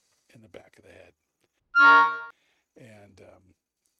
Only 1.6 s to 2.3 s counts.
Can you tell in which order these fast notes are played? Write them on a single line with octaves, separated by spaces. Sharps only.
F6 C#6 A#5